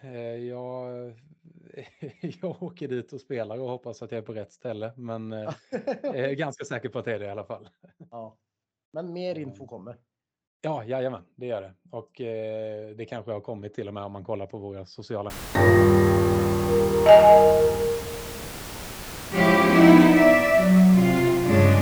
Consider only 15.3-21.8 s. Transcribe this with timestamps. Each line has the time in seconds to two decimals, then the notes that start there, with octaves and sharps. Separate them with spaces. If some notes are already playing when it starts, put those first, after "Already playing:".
15.55 D#1 G2 A#6
16.68 A#4
17.06 D#5 G#5
19.32 F3 G#3 C#4 E4 G4
19.70 B3 D#4 E4
20.11 D5 E5
20.58 F#3
20.92 C3 F4
21.45 G2 C#3 G#3 D4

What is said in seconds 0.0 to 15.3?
Eh, jag, jag åker dit och spelar och hoppas att jag är på rätt ställe. Men eh, jag är ganska säker på att det är det i alla fall. Ja. Men mer info kommer. Ja, jajamän, det gör det. Och eh, det kanske har kommit till och med om man kollar på våra sociala